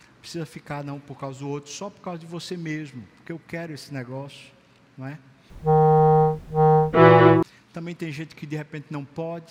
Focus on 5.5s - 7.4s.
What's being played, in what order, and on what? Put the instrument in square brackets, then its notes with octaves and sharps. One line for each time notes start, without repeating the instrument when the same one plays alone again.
[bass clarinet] D#3
D#3
[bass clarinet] A#2 [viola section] E3 F#4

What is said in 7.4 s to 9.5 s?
Também tem gente que de repente não pode.